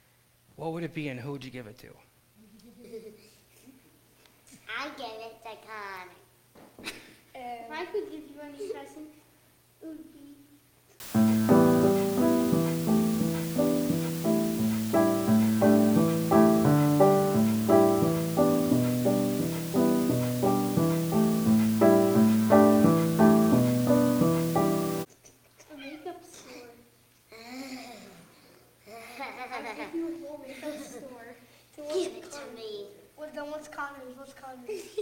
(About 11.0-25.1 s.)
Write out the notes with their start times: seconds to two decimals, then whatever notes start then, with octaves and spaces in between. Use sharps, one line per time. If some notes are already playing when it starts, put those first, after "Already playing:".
11.15 A2
11.49 E3 G3 B3
11.83 G3
12.17 B3 E4
12.52 E3
12.87 A3 G4
13.20 E3
13.56 B3 D4 G4
13.90 E3
14.24 A3 E4 G4
14.59 A2
14.93 G3 E4 G4
15.28 A2
15.61 A3 D4 G4
15.96 E3
16.31 A3 E4 G4
16.65 D3
17.00 G3 D4 G4
17.34 A2
17.69 G3 E4 G4
18.02 E3
18.37 B3 D4 G4
18.71 B2
19.05 G3 D4 G4
19.40 E3
19.74 G3 B3 E4
20.09 B2
20.43 G3 D4 G4
20.77 E3
21.12 A3 G4
21.46 A2
21.81 G3 E4
22.15 A2
22.50 A3 D4 G4
22.84 E3
23.19 A3 E4 G4
23.52 B2
23.87 B3 D4
24.21 E3
24.56 G3 E4 G4